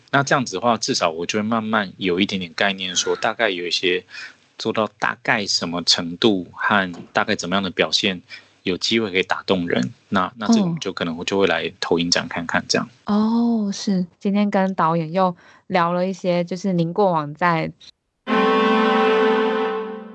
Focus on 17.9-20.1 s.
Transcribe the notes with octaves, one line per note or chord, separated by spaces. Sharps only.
G3 A3 B3 C4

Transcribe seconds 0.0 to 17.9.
那这样子的话，至少我就会慢慢有一点点概念，说大概有一些做到大概什么程度和大概怎么样的表现。有机会可以打动人，那那这种就可能我就会来投影展看看这样。哦，是今天跟导演又聊了一些，就是您过往在